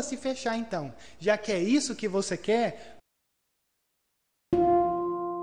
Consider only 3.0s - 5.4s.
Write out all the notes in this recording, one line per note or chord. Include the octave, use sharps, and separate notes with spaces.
F4